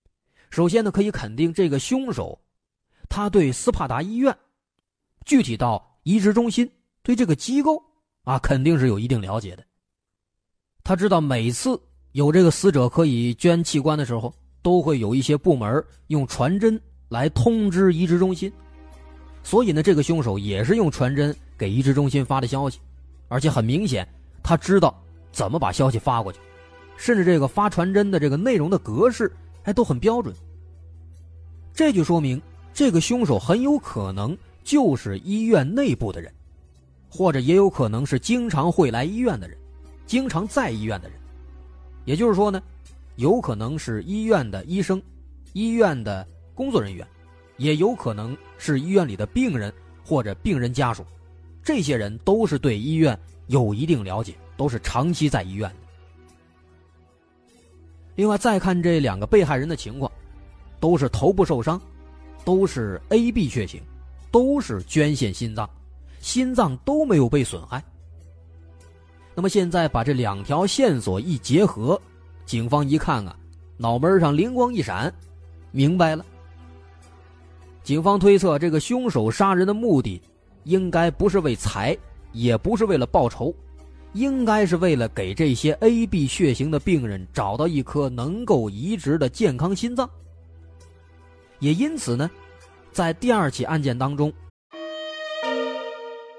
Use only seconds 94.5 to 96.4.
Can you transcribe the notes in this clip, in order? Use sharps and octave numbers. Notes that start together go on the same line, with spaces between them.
E4 D#5
C4 A#4 C5 D5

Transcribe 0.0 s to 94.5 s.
首先呢，可以肯定这个凶手，他对斯帕达医院，具体到。移植中心对这个机构啊，肯定是有一定了解的。他知道每次有这个死者可以捐器官的时候，都会有一些部门用传真来通知移植中心，所以呢，这个凶手也是用传真给移植中心发的消息，而且很明显，他知道怎么把消息发过去，甚至这个发传真的这个内容的格式还都很标准。这就说明这个凶手很有可能。就是医院内部的人，或者也有可能是经常会来医院的人，经常在医院的人。也就是说呢，有可能是医院的医生、医院的工作人员，也有可能是医院里的病人或者病人家属。这些人都是对医院有一定了解，都是长期在医院的。另外，再看这两个被害人的情况，都是头部受伤，都是 AB 血型。都是捐献心脏，心脏都没有被损害。那么现在把这两条线索一结合，警方一看啊，脑门上灵光一闪，明白了。警方推测，这个凶手杀人的目的，应该不是为财，也不是为了报仇，应该是为了给这些 AB 血型的病人找到一颗能够移植的健康心脏。也因此呢。在第二起案件当中，